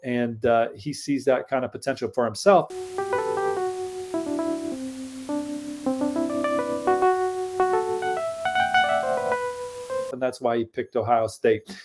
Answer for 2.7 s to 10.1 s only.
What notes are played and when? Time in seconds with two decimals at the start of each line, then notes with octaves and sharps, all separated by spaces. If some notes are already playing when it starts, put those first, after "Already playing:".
Already playing: F#4
2.98 G4
3.13 B4
3.18 A4
3.37 G4
3.57 F#4
4.14 E4
4.26 D4
4.39 E4
4.72 C4
5.29 D4
5.86 C4
6.01 D4
6.16 E4
6.30 D5
6.44 D5
6.59 B4
6.87 F#4
7.02 F#4
7.60 F#4
7.73 A4
8.02 F#5
8.17 E5
8.45 F#5
8.55 F#5
8.60 G5
8.74 F#5
8.84 D5
8.89 E5
9.03 C5
9.17 B4
9.32 B4
9.90 C5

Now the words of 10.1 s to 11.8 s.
And that's why he picked Ohio State.